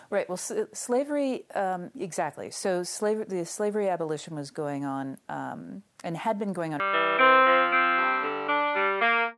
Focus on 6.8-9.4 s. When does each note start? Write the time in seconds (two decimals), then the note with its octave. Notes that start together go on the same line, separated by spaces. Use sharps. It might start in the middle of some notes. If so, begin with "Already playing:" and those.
Already playing: G3
6.93 E3
7.19 C4
7.45 F3
7.71 C4
7.97 G2
8.22 D3
8.49 D4
8.75 G3
9.00 A#3